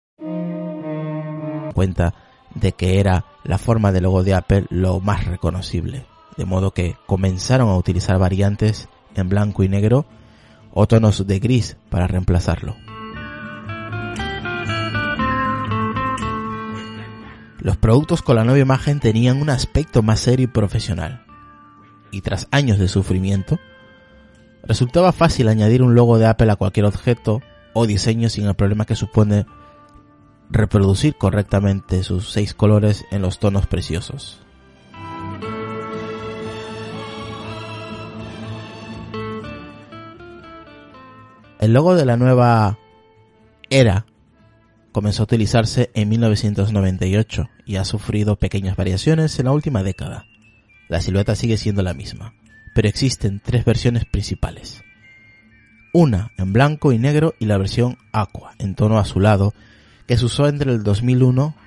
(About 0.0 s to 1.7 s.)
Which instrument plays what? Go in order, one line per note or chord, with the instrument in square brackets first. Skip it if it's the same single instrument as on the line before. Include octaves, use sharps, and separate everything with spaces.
[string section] F3 [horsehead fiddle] D#4
[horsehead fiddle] D#4
[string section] D#3
[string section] D3 [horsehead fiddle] D#4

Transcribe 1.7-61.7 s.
cuenta de que era la forma de logo de Apple lo más reconocible, de modo que comenzaron a utilizar variantes en blanco y negro o tonos de gris para reemplazarlo. Los productos con la nueva imagen tenían un aspecto más serio y profesional. Y tras años de sufrimiento, resultaba fácil añadir un logo de Apple a cualquier objeto o diseño sin el problema que supone reproducir correctamente sus seis colores en los tonos preciosos. El logo de la nueva era comenzó a utilizarse en 1998 y ha sufrido pequeñas variaciones en la última década. La silueta sigue siendo la misma, pero existen tres versiones principales. Una en blanco y negro y la versión aqua en tono azulado que se usó entre el 2001